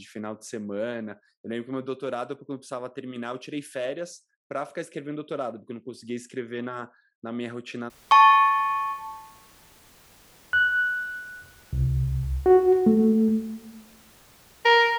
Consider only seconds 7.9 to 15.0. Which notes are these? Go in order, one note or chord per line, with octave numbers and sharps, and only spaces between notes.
A5 C#6
F#6
C2
F#4
A3
A#4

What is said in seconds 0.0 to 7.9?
de final de semana. Eu lembro que meu doutorado, quando eu precisava terminar, eu tirei férias para ficar escrevendo doutorado, porque eu não conseguia escrever na, na minha rotina